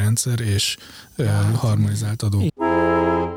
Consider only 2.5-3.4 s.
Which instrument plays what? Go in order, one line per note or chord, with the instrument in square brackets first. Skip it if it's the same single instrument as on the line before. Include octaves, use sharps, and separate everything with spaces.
[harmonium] F2 C4 G#4 [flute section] E4 A#5 B5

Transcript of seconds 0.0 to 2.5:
rendszer és hát, harmonizált adókulcs.